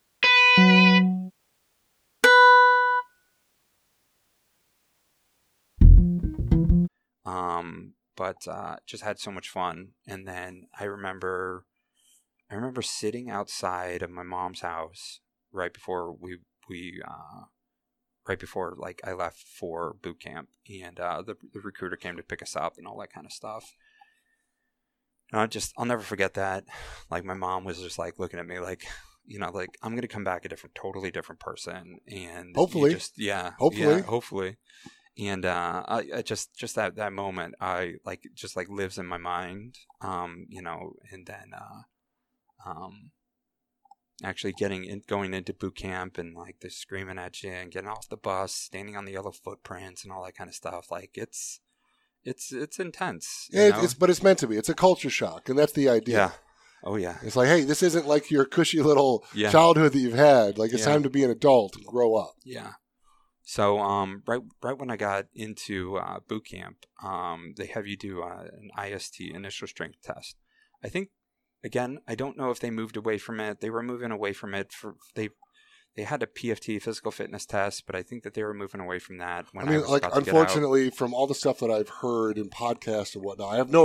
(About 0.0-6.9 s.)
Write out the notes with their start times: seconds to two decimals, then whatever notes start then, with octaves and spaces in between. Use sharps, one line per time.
0.24 B4
0.57 F#3
2.24 B4
5.81 E1
5.97 F3
6.23 D#4
6.39 A#1
6.51 E3
6.69 F3